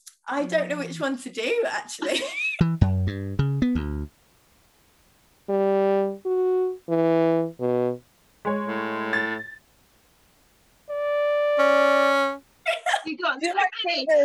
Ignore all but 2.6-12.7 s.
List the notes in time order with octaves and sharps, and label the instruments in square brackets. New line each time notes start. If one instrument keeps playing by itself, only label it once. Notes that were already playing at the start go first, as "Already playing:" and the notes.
[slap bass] E3
F#2
G2
C#3
B3
D2
[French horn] G3
F#4
E3
B2
[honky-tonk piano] G#3 C#5
[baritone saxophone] A2
[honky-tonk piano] A6
[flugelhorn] D5
[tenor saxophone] C#4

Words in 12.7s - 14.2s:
you got you okay.